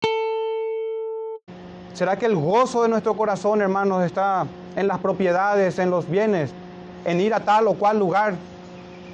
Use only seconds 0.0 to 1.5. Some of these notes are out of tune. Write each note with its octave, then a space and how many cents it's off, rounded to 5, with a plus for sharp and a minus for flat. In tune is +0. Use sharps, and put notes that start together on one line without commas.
A4 +20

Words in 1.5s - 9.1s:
¿Será que el gozo de nuestro corazón, hermanos, está en las propiedades, en los bienes, en ir a tal o cual lugar,